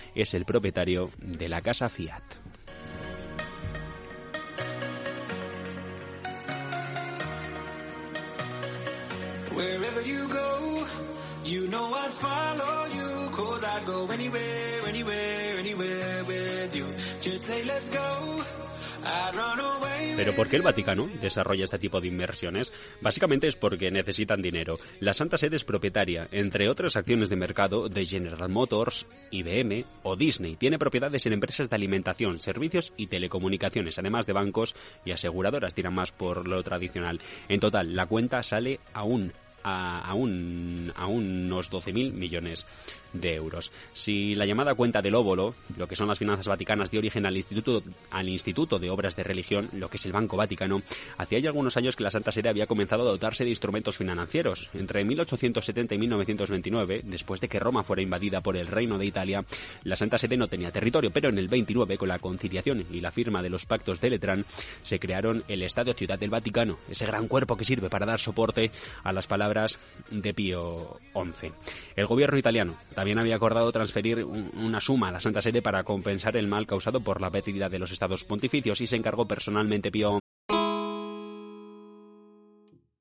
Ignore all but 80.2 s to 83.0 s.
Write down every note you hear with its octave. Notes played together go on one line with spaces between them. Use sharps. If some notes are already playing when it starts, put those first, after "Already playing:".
G#3 E4